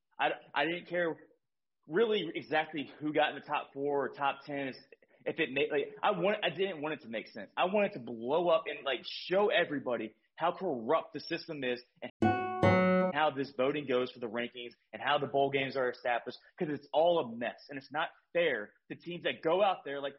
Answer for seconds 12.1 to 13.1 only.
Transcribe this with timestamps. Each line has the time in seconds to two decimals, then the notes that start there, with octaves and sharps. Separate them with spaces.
12.22 F#4
12.63 F#3